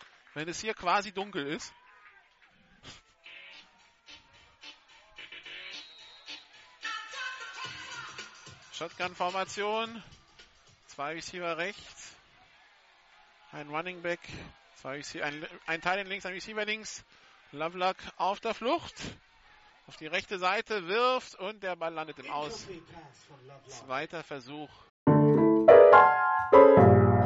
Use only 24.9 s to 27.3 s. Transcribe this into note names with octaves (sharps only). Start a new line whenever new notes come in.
D3 A3
A3 E4
G#4 A#4 B4 D5 E5
F#5 G#5 A5 C6 F6
C#4 G#4 A4 C5 C#5 B5
A#1 G2 A#2